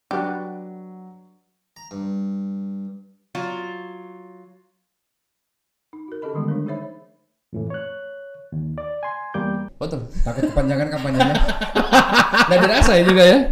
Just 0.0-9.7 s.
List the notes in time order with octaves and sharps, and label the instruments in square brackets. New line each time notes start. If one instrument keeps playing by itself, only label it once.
[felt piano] F#3 [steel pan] D4 F#4 B4 [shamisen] G4
[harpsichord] A#5
G2
[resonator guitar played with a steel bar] F#3 F4
[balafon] D#4
F#4 A#4
C#4 G4 A4 D#5 B5
D3 D#3 G3 G#3 B3
F3 A3 D4 A#4
D#4 G#4 C5 C#5 E5 B5
[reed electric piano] F2 A2 E3
C#5 F#6
D#2
D5
G#5 C6
E2 G3 A#3 D6 G6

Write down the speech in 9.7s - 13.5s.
Betul. Takut kepanjangan kampanyenya. Nggak dirasa ya juga ya.